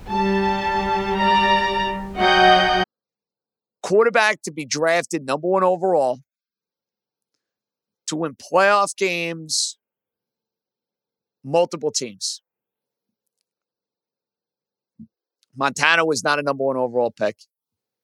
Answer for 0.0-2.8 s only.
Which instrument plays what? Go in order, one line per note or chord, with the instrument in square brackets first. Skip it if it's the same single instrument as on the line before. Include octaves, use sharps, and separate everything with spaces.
[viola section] G3 [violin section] A5
[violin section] D5 A#5
[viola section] F#3 D#5 G5 [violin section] F#5 G6